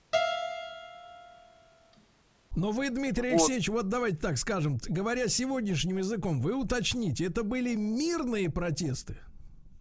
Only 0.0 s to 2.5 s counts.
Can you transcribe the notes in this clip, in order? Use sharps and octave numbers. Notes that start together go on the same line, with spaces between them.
E5 F5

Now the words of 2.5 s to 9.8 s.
Но вы, Дмитрий вот. Алексеевич, вот давайте так скажем, говоря сегодняшним языком, вы уточните, это были мирные протесты?